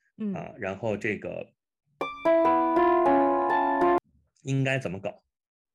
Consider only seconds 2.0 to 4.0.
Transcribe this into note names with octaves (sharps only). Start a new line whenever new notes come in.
D6
E4
B3
F4
C#4
A5
F4